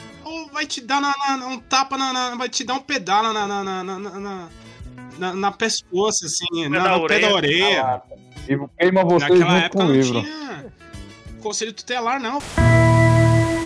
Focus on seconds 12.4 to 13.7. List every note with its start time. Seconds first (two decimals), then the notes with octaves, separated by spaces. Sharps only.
12.58 D#2 A#2 A#3 E4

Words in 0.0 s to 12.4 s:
Vai te dar na- na- um tapa na, na- Vai te dar um pedala na. na, na, na, na, na, na pescoço, assim, na, da no pé da orelha. E queima vocês Naquela junto época não livro. tinha conselho tutelar, não,